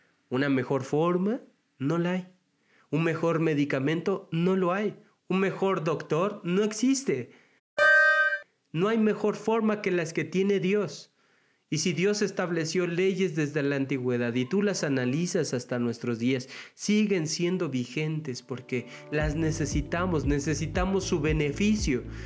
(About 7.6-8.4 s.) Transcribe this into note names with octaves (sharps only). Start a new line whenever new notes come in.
D5 D#5 G6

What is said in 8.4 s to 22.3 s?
No hay mejor forma que las que tiene Dios. Y si Dios estableció leyes desde la antigüedad y tú las analizas hasta nuestros días, siguen siendo vigentes porque las necesitamos, necesitamos su beneficio.